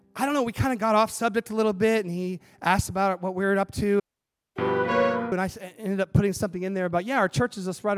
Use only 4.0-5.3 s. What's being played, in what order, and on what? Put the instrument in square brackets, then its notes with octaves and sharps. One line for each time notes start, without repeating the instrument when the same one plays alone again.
[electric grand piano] G2 B2 F3 [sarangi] G4 [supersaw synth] B4
[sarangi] A#3 [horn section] C#5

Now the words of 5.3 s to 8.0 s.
And I ended up putting something in there about, yeah, our church is just right